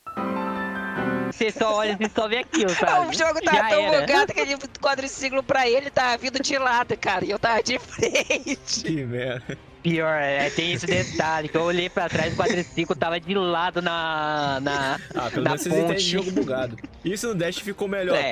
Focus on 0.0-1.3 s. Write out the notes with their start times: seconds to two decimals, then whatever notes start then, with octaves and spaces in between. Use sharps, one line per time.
0.07 E6
0.17 A2 G3 C4 D#6
0.26 C6
0.36 A5
0.46 E6
0.56 A6
0.75 G6
0.95 E2 B2 G3 C4 F#6